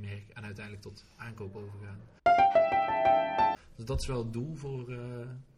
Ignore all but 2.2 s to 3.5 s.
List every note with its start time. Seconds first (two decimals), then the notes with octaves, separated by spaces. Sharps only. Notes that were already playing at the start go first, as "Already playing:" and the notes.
2.26 F5
2.38 G5
2.55 E5
2.72 G5
2.88 A5
3.05 G5
3.38 A5